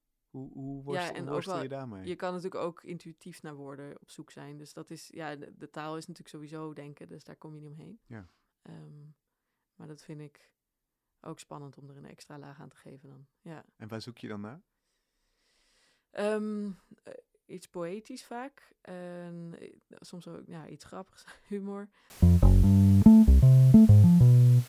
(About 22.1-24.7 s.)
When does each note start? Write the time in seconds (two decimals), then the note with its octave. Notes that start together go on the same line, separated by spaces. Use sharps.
22.22 F2
22.42 F#1
22.63 G2
23.06 A3
23.27 C2
23.42 C3
23.74 A3
23.89 G#2
24.04 F3
24.20 B2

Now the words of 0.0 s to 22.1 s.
Hoe, hoe, worstel, Ja, en hoe ook worstel wel- je daarmee? Je kan natuurlijk ook intuïtief naar woorden op zoek zijn. Dus dat is, ja, de, de taal is natuurlijk sowieso denken, dus daar kom je niet omheen. Ja. Ehm, maar dat vind ik ook spannend om er een extra laag aan te geven dan. Ja. En waar zoek je dan naar? Ehm, eh, iets poëtisch vaak. Eh, soms ook ja, iets grappigs, humor.